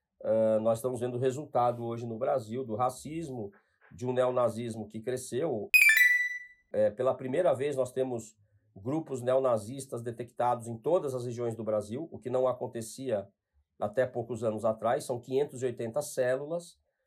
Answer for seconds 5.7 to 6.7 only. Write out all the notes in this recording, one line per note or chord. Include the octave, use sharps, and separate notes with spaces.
D#7
D7
A6
B6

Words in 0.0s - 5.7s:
É, nós estamos vendo o resultado hoje no Brasil do racismo, de um neonazismo que cresceu.